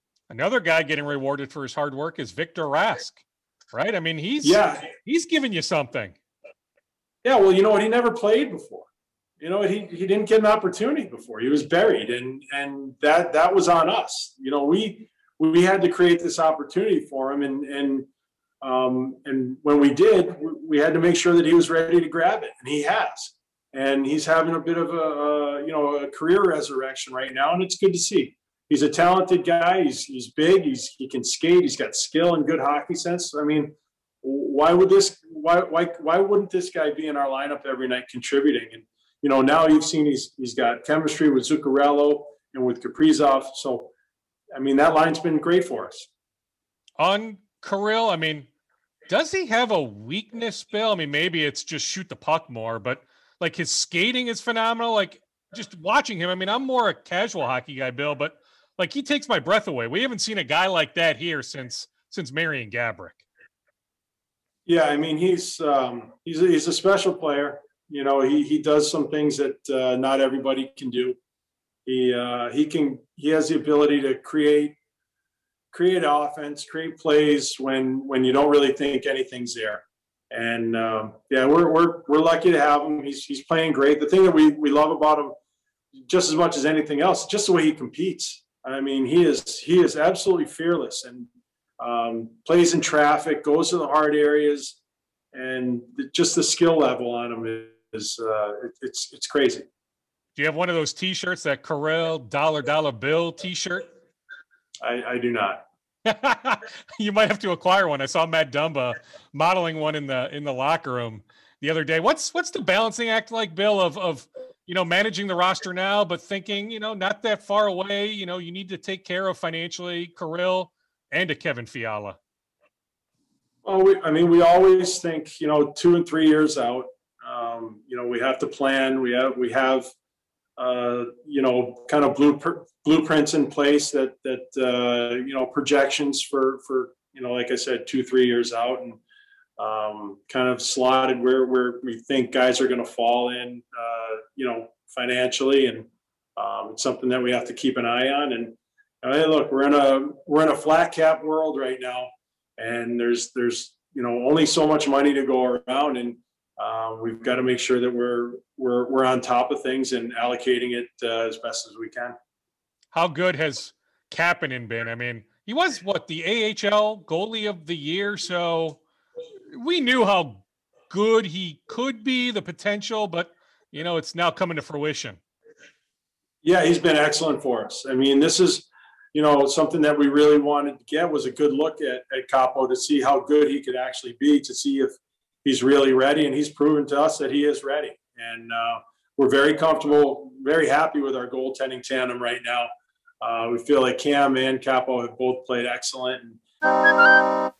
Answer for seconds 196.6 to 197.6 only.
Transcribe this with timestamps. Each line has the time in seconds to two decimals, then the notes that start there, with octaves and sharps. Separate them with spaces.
196.62 G3 C4 D#4 G6
196.84 G#6
196.98 F6
197.05 G6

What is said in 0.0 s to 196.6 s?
Another guy getting rewarded for his hard work is Victor Rask, right? I mean, he's yeah, he's giving you something. Yeah, well, you know what? He never played before. You know, he he didn't get an opportunity before. He was buried, and and that that was on us. You know, we we had to create this opportunity for him, and and um, and when we did, we had to make sure that he was ready to grab it, and he has. And he's having a bit of a, a you know a career resurrection right now, and it's good to see. He's a talented guy. He's he's big. He's he can skate. He's got skill and good hockey sense. I mean, why would this? Why why why wouldn't this guy be in our lineup every night contributing? And you know now you've seen he's he's got chemistry with Zuccarello and with Kaprizov. So I mean that line's been great for us. On Kirill, I mean, does he have a weakness, Bill? I mean, maybe it's just shoot the puck more, but like his skating is phenomenal. Like just watching him, I mean, I'm more a casual hockey guy, Bill, but like he takes my breath away. We haven't seen a guy like that here since since Marian Gaborik. Yeah, I mean he's um, he's a, he's a special player. You know, he he does some things that uh, not everybody can do. He uh, he can he has the ability to create create offense, create plays when when you don't really think anything's there. And um, yeah, we're we're we're lucky to have him. He's he's playing great. The thing that we we love about him, just as much as anything else, just the way he competes. I mean, he is he is absolutely fearless and um, plays in traffic, goes to the hard areas, and just the skill level on them is uh, it, it's it's crazy. Do you have one of those T-shirts, that Kirill dollar dollar bill T-shirt? I, I do not. you might have to acquire one. I saw Matt Dumba modeling one in the in the locker room the other day. What's what's the balancing act like, Bill, of of you know managing the roster now, but thinking you know not that far away. You know you need to take care of financially Kirill and a Kevin Fiala. Well, we, I mean, we always think you know two and three years out. Um, you know, we have to plan. We have we have uh, you know, kind of blueprints in place that that uh, you know projections for for you know, like I said, two three years out, and um, kind of slotted where where we think guys are going to fall in, uh, you know, financially, and um, it's something that we have to keep an eye on. And hey, look, we're in a we're in a flat cap world right now, and there's there's you know only so much money to go around, and uh, we've got to make sure that we're we're we're on top of things and allocating it uh, as best as we can. How good has Kahkonen been? I mean, he was what the AHL goalie of the year, so we knew how good he could be, the potential, but you know, it's now coming to fruition. Yeah, he's been excellent for us. I mean, this is you know something that we really wanted to get was a good look at at Kaapo to see how good he could actually be, to see if he's really ready, and he's proven to us that he is ready. And uh, we're very comfortable, very happy with our goaltending tandem right now. Uh, we feel like Cam and Kaapo have both played excellent, and